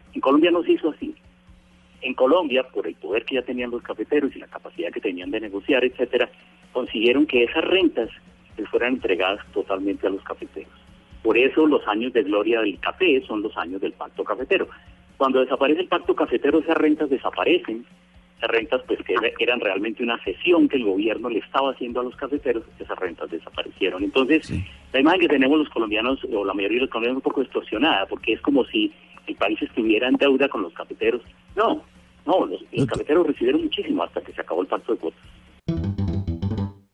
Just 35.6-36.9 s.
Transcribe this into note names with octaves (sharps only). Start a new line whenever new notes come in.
E3
E2
G2
G2
E2
G2
E2
G2
A2
G2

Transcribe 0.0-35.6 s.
En Colombia no se hizo así. En Colombia, por el poder que ya tenían los cafeteros y la capacidad que tenían de negociar, etcétera, consiguieron que esas rentas les fueran entregadas totalmente a los cafeteros. Por eso los años de gloria del café son los años del pacto cafetero. Cuando desaparece el pacto cafetero, esas rentas desaparecen. Esas rentas, pues, que eran realmente una cesión que el gobierno le estaba haciendo a los cafeteros, esas rentas desaparecieron. Entonces, la imagen que tenemos los colombianos, o la mayoría de los colombianos, es un poco distorsionada, porque es como si el país estuviera en deuda con los cafeteros. No, no, los, los cafeteros recibieron muchísimo hasta que se acabó el pacto de cuotas.